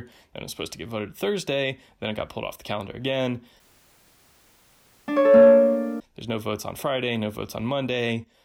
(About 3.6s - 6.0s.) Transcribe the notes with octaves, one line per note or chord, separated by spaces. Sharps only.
D4
C#5
A4
A#3
D4